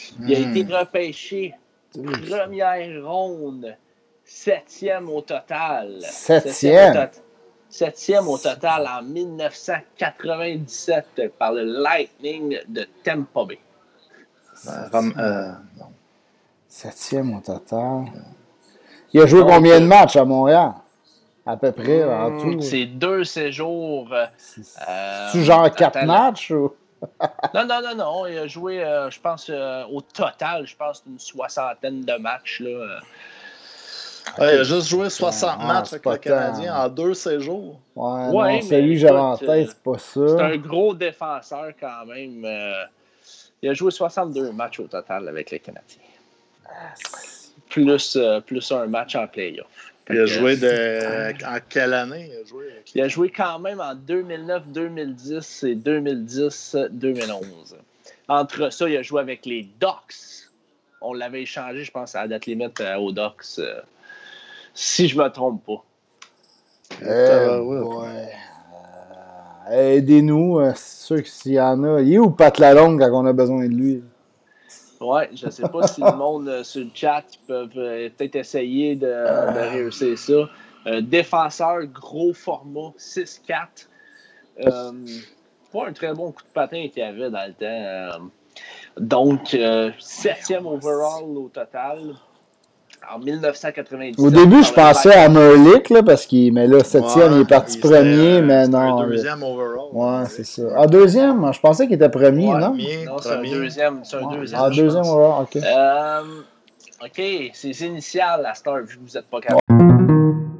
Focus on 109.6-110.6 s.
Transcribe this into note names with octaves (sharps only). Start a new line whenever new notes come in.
A#2
F3
B2
F#3
D#3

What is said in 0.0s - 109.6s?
Il a été hmm. repêché première ronde, septième au total. Septième? Septième au total en 1997 par le Lightning de Tampa Bay. Euh, septième au total. Il a joué combien de matchs à Montréal? À peu près, en hmm, tout. C'est deux séjours. Euh, c'est genre quatre matchs ou? non, non, non, non. Il a joué, euh, je pense, euh, au total, je pense, une soixantaine de matchs. Là. Il a juste joué 60 ah, matchs avec le Canadien en deux séjours. Ouais, ouais non, celui que j'avais en tête, c'est pas ça. C'est un gros défenseur quand même. il a joué 62 matchs au total avec les Canadiens. Ah, plus, euh, plus un match en playoff. Il a joué de. En quelle année il a joué? Il a joué quand même en 2009, 2010 et 2010, 2011. Entre ça, il a joué avec les Ducks. On l'avait échangé, je pense, à la date limite euh, aux Ducks. Euh, si je me trompe pas. ouais. Aidez-nous, c'est sûr que s'il y en a. Il est où Pat Lalonde quand on a besoin de lui? Ouais, je ne sais pas si le monde euh, sur le chat peut euh, peut-être essayer de, réussir ça. Euh, défenseur, gros format, 6-4. pas un très bon coup de patin qu'il y avait dans le temps. donc, septième overall au total en 1997. Au début, je pensais à Merlick, là, parce qu'il, mais là, septième, il est parti premier, mais non. Un deuxième overall. Ouais, c'est ça. En deuxième, je pensais qu'il était premier, non? non, c'est un deuxième. C'est un deuxième. En deuxième overall, ok. Euh, ok, c'est initial, la star, vu que vous n'êtes pas capable.